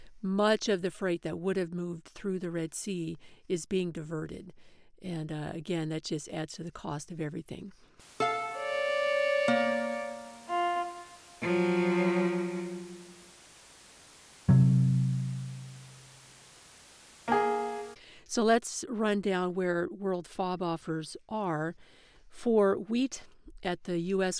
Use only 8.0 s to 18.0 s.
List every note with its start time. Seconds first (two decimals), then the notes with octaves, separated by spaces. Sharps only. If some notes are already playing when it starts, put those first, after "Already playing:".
8.20 A4 F5
8.56 C#5 D5
9.48 A#3
10.49 F4
11.42 F3 F#3
14.49 C3 F#3
17.28 A#3 G#4